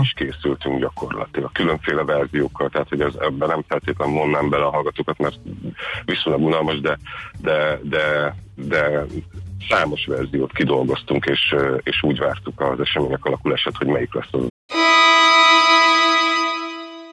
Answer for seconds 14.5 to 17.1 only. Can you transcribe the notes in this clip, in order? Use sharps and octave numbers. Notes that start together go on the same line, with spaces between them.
E4 D#6